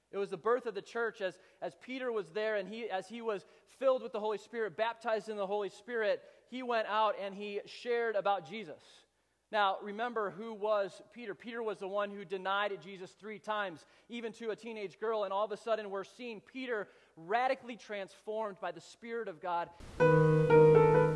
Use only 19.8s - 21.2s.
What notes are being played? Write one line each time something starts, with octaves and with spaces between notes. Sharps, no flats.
D#3 B4
D#3 A#4
A4
B4